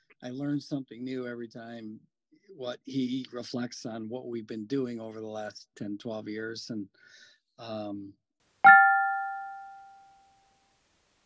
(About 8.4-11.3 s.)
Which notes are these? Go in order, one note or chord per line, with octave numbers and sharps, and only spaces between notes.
G5 F6 A6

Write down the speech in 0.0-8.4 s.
i learned something new every time what he reflects on what we've been doing over the last 10 12 years and um